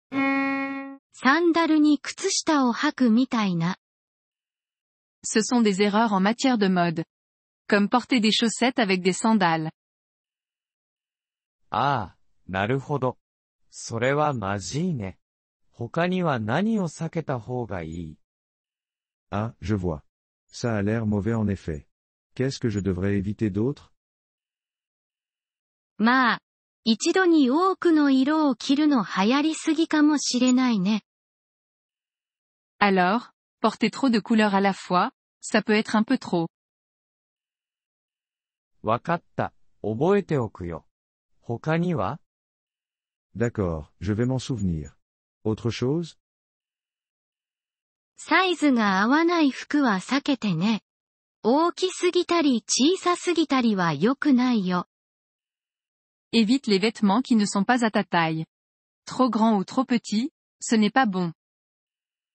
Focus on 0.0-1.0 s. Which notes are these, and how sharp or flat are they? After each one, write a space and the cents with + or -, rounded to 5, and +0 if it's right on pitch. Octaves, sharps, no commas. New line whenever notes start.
C#4 -25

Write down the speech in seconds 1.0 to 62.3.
サンダルに靴下を履くみたいな。Ce sont des erreurs en matière de mode. Comme porter des chaussettes avec des sandales. ああ、なるほど。それはまじいね。他には何を避けた方がいい Ah, je vois. Ça a l'air mauvais en effet. Qu'est-ce que je devrais éviter d'autre まあ、一度に多くの色を着るの流行りすぎかもしれないね。Alors, porter trop de couleurs à la fois, ça peut être un peu trop. わかった。覚えておくよ。他には D'accord, je vais m'en souvenir. Autre chose サイズが合わない服は避けてね。大きすぎたり小さすぎたりは良くないよ。Évite les vêtements qui ne sont pas à ta taille. Trop grand ou trop petit, ce n'est pas bon.